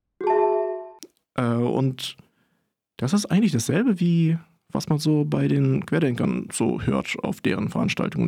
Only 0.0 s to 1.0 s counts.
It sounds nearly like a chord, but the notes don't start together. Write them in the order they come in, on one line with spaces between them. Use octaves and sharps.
F#4 G#4 A5 E5